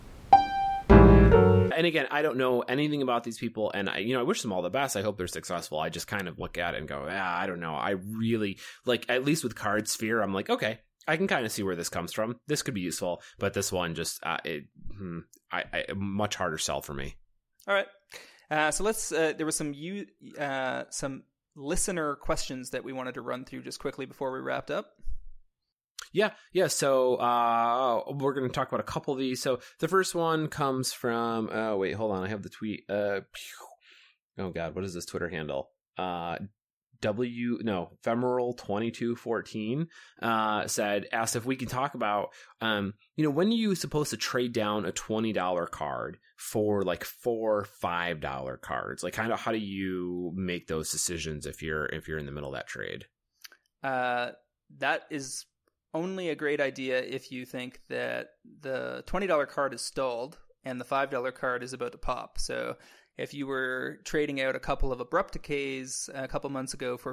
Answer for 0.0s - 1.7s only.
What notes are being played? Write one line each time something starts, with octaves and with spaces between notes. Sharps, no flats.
G5
A#1 G#2 E3 G3
G2 F#3 A4 A#4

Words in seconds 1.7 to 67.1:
And again, I don't know anything about these people and I, you know, I wish them all the best. I hope they're successful. I just kind of look at it and go, yeah, I don't know. I really like, at least with CardSphere, I'm like, okay, I can kind of see where this comes from. This could be useful, but this one just, uh, it, hmm, I, I, much harder sell for me. All right. Uh, so let's, uh, there was some you, uh, some listener questions that we wanted to run through just quickly before we wrapped up. Yeah, yeah. So uh, we're going to talk about a couple of these. So the first one comes from. Oh wait, hold on. I have the tweet. Uh, oh God, what is this Twitter handle? Uh, W no femoral twenty two fourteen uh, said asked if we can talk about um you know when are you supposed to trade down a twenty dollar card for like four five dollar cards like kind of how do you make those decisions if you're if you're in the middle of that trade? Uh, that is only a great idea if you think that the $20 card is stalled and the $5 card is about to pop. So if you were trading out a couple of abrupt decays a couple months ago for